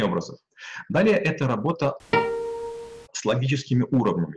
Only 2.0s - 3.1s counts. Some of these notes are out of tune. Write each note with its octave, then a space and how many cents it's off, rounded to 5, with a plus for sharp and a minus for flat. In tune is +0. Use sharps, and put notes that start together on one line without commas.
A#4 -10